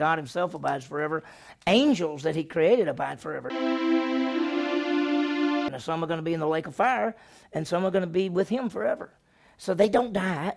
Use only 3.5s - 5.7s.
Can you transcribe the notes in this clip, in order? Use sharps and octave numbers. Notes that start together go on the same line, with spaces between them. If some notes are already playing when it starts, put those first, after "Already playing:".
Already playing: C4 E4
C4 E4
D4 F4
D4 F4